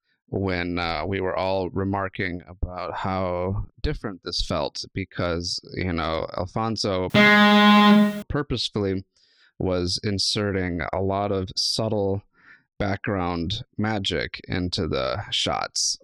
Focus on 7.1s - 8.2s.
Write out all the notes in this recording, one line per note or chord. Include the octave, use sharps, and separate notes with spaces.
G#3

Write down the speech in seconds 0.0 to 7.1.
when uh, we were all remarking about how different this felt because you know Alfonso